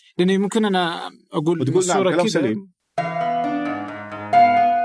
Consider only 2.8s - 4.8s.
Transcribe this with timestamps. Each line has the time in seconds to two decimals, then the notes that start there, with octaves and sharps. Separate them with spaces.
2.98 E3 F5
3.21 B3
3.44 D4
3.65 G#2
3.88 G#2
4.11 G#2
4.33 B3 F5
4.57 B3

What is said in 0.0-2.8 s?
لأنه ممكن أنا أقول وتقول نعم كلام سليم.